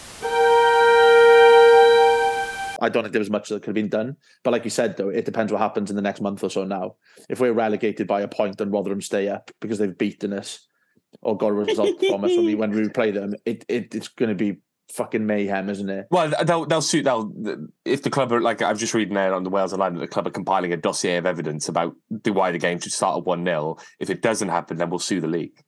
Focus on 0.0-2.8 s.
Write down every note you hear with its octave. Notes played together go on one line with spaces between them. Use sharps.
A#4 G5